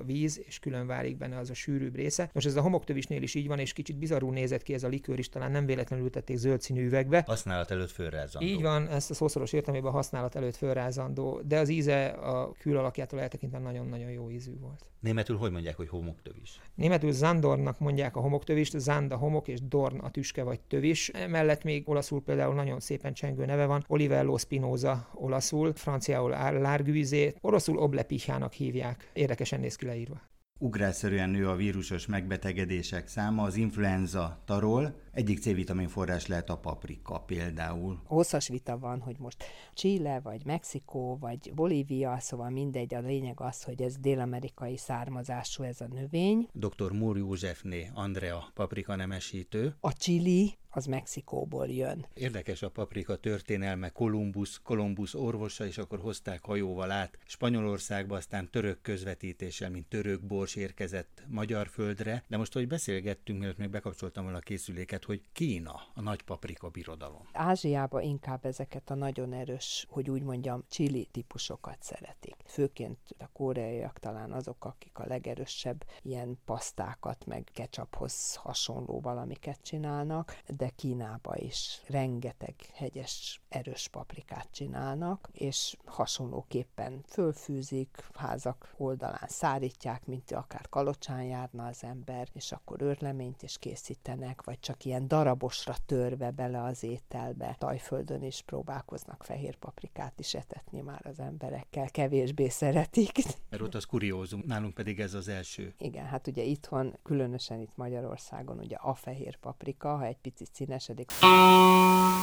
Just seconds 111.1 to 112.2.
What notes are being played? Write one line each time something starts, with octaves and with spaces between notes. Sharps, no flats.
F#3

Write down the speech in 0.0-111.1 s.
víz, és külön válik benne az a sűrűbb része. Most ez a homoktövisnél is így van, és kicsit bizarrul nézett ki ez a likőr is, talán nem véletlenül ültették zöld színű üvegbe. Használat előtt fölrázandó. Így van, ezt a szószoros értelmében használat előtt fölrázandó maradandó, de az íze a külalakjától eltekintve nagyon-nagyon jó ízű volt. Németül hogy mondják, hogy homoktövis? Németül Zandornak mondják a homoktövist, Zand a homok és Dorn a tüske vagy tövis. Emellett még olaszul például nagyon szépen csengő neve van, Olivello Spinoza olaszul, franciául Larguizé, oroszul Oblepichának hívják. Érdekesen néz ki leírva. Ugrásszerűen nő a vírusos megbetegedések száma, az influenza tarol, egyik C-vitamin forrás lehet a paprika például. Hosszas vita van, hogy most Chile, vagy Mexikó, vagy Bolívia, szóval mindegy, a lényeg az, hogy ez dél-amerikai származású ez a növény. Dr. Múr Józsefné Andrea paprika nemesítő. A chili az Mexikóból jön. Érdekes a paprika történelme, Kolumbusz, Kolumbusz orvosa, és akkor hozták hajóval át Spanyolországba, aztán török közvetítéssel, mint török bors érkezett magyar földre, de most, hogy beszélgettünk, mielőtt még bekapcsoltam volna a készüléket, hogy Kína a nagy paprika birodalom. Ázsiában inkább ezeket a nagyon erős, hogy úgy mondjam, chili típusokat szeretik. Főként a koreaiak talán azok, akik a legerősebb ilyen pasztákat, meg ketchuphoz hasonló valamiket csinálnak, de Kínába is rengeteg hegyes, erős paprikát csinálnak, és hasonlóképpen fölfűzik, házak oldalán szárítják, mint akár kalocsán járna az ember, és akkor őrleményt is készítenek, vagy csak ilyen darabosra törve bele az ételbe. Tajföldön is próbálkoznak fehér paprikát is etetni már az emberekkel, kevésbé szeretik. Mert ott az kuriózum, nálunk pedig ez az első. Igen, hát ugye itthon, különösen itt Magyarországon, ugye a fehér paprika, ha egy picit színesedik,